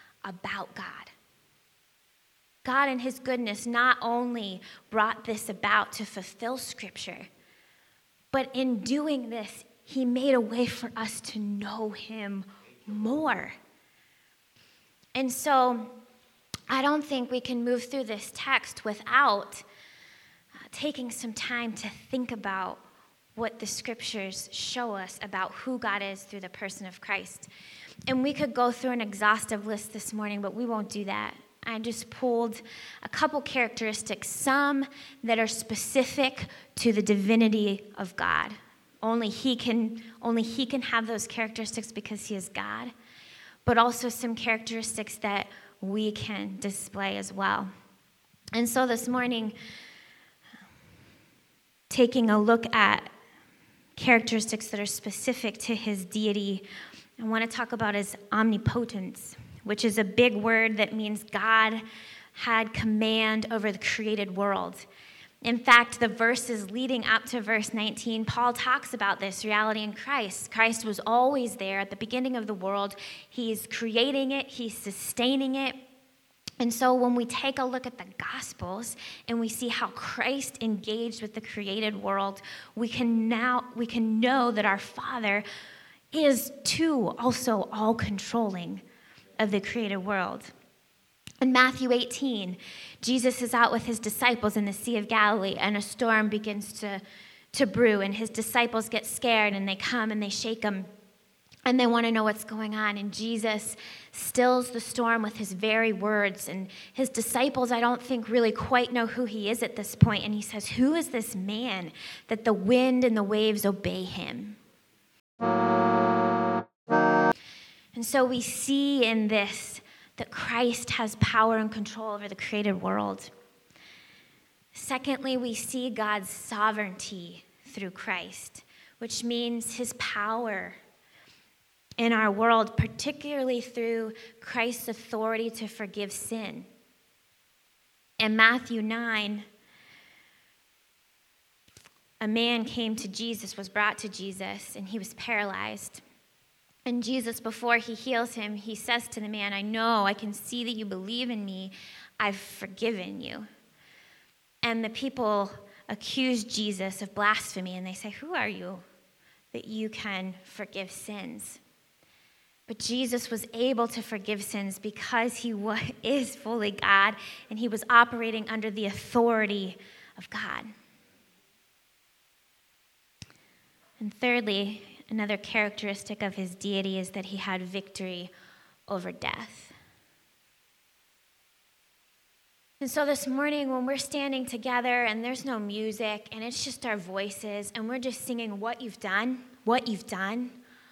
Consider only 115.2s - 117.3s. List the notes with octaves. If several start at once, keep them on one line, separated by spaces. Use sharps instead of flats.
A2 F#3 A#3
D#3 F#3 A#3 D#4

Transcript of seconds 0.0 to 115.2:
about God? God, in his goodness, not only brought this about to fulfill Scripture, but in doing this, he made a way for us to know him more. And so, I don't think we can move through this text without uh, taking some time to think about what the scriptures show us about who God is through the person of Christ. And we could go through an exhaustive list this morning, but we won't do that. I just pulled a couple characteristics, some that are specific to the divinity of God. Only he can only he can have those characteristics because he is God, but also some characteristics that we can display as well. And so this morning taking a look at characteristics that are specific to his deity, I want to talk about his omnipotence which is a big word that means God had command over the created world. In fact, the verses leading up to verse 19, Paul talks about this reality in Christ. Christ was always there at the beginning of the world. He's creating it, He's sustaining it. And so when we take a look at the Gospels and we see how Christ engaged with the created world, we can now we can know that our Father is too also all controlling of the created world. In Matthew 18, Jesus is out with his disciples in the Sea of Galilee, and a storm begins to, to brew, and his disciples get scared, and they come and they shake him, and they want to know what's going on. And Jesus stills the storm with his very words. And his disciples, I don't think, really quite know who he is at this point. And he says, Who is this man that the wind and the waves obey him?